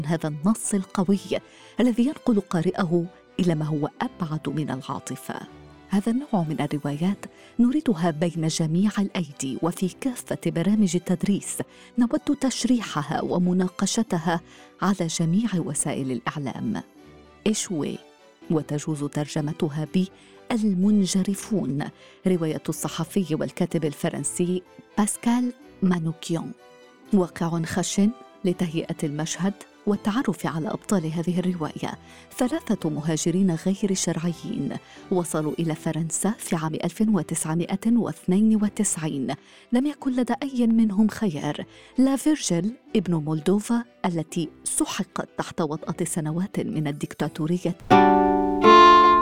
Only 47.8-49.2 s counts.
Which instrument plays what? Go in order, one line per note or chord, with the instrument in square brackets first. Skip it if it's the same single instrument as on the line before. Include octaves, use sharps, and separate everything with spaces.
[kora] G3 D4 F#4
[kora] A3 [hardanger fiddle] F4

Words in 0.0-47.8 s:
هذا النص القوي الذي ينقل قارئه إلى ما هو أبعد من العاطفة. هذا النوع من الروايات نريدها بين جميع الأيدي وفي كافة برامج التدريس نود تشريحها ومناقشتها على جميع وسائل الإعلام. Échoués وتجوز ترجمتها ب المنجرفون رواية الصحفي والكاتب الفرنسي باسكال مانوكيان. واقع خشن لتهيئة المشهد والتعرف على أبطال هذه الرواية. ثلاثة مهاجرين غير شرعيين وصلوا إلى فرنسا في عام 1992 لم يكن لدى أي منهم خيار. لا فيرجل ابن مولدوفا التي سحقت تحت وطأة سنوات من الدكتاتورية